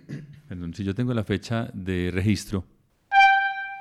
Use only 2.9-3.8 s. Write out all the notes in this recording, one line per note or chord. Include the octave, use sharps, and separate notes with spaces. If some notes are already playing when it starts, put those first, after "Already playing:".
G5